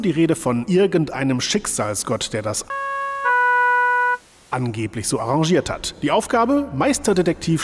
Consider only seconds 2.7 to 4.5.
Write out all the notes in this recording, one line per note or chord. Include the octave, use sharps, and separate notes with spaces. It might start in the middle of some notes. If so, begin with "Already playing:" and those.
Already playing: C#5
B4